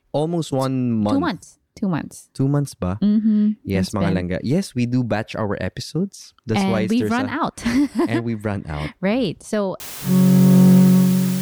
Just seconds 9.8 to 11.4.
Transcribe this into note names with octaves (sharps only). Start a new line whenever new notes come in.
C#3 F#3